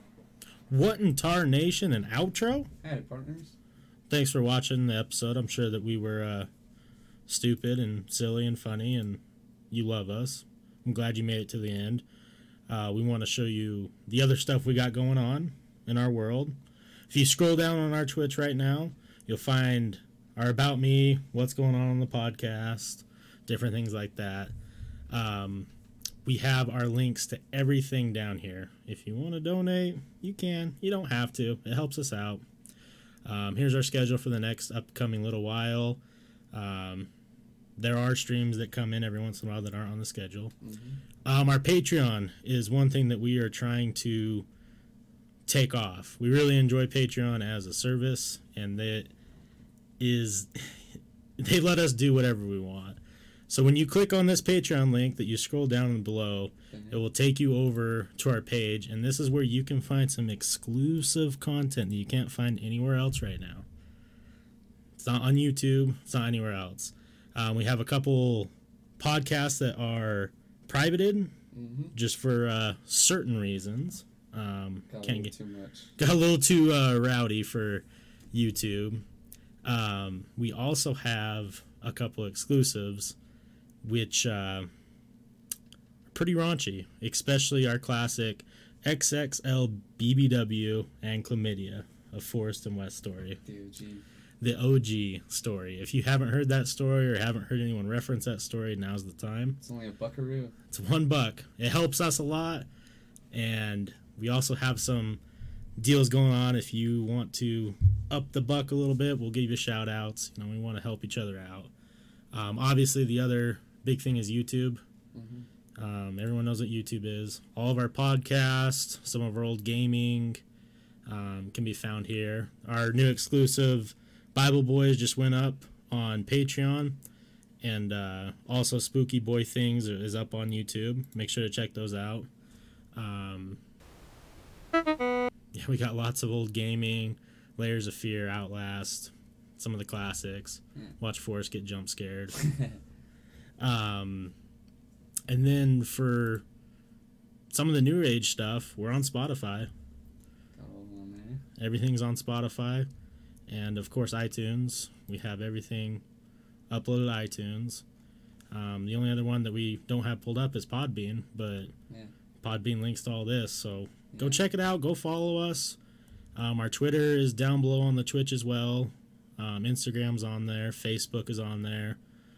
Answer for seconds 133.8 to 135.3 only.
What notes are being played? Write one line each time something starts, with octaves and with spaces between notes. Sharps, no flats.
E4
D#4
B3